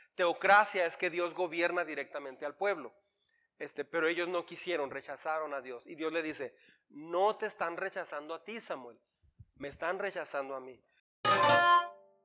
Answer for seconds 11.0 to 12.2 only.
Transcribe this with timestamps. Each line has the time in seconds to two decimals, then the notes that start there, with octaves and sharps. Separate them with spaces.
11.25 G#4
11.31 G3
11.37 F4
11.43 D4
11.49 F4